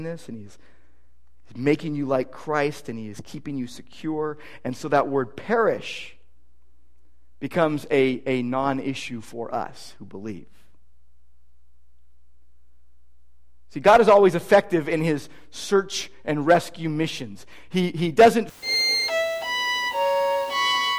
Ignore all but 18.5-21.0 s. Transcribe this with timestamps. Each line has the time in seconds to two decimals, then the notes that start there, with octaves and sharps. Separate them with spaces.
18.65 C7
19.12 E5
19.45 B5
19.94 C#5 A#5
20.52 B5 C#6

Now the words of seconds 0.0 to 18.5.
this, and He's, making you like Christ, and He is keeping you secure. And so that word perish becomes a, a non issue for us who believe. See, God is always effective in his search and rescue missions. He, he doesn't